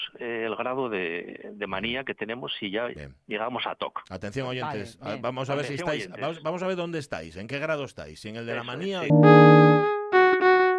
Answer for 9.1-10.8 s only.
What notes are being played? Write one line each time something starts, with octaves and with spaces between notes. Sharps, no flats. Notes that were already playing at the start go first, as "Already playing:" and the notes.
Already playing: D#3 A#3 D4
G#4
F#4
F#4